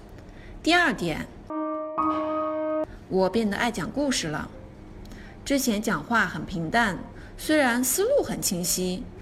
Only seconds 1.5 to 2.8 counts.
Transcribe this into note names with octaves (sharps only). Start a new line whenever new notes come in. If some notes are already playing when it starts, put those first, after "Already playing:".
Already playing: D#4 D6
D#4 C#6 D#6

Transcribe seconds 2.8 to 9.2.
我变得爱讲故事了。之前讲话很平淡，虽然思路很清晰，